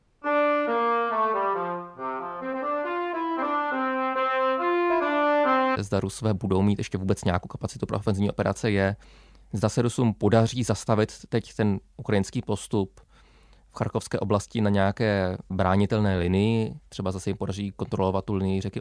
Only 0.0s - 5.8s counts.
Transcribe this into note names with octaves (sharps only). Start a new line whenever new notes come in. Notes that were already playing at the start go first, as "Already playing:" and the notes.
D4
A#3
A3
G3
F3
C3
F3
C4
C4
D4
F4
E4
C4
D4
C4
C4
F4
E4
D4
C4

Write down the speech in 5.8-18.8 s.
zda Rusové budou mít ještě vůbec nějakou kapacitu pro ofenzivní operace, je, zda se Rusům podaří zastavit teď ten ukrajinský postup v Charkovské oblasti na nějaké bránitelné linii, třeba zase jim podaří kontrolovat tu linii řeky